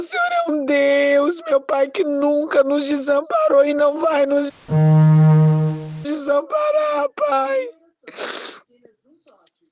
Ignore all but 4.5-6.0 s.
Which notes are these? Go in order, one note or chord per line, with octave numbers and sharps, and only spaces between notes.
D#3